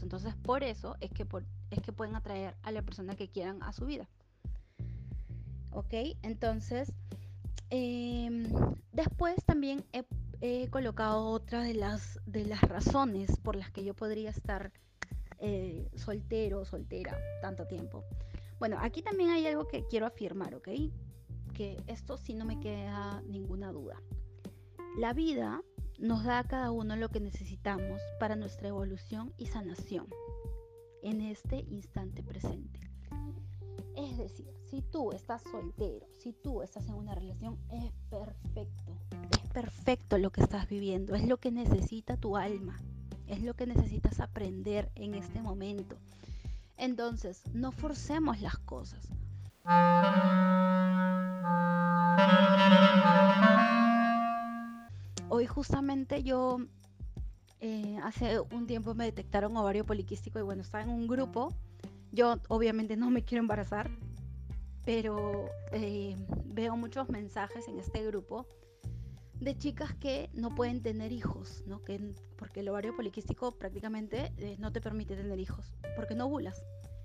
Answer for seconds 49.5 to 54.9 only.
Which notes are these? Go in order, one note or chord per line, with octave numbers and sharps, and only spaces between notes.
F3
G3
F#3
F3
G3
F#3
G3
G3
F#3
G3
F#3
F3
G3
G3
A3
A#3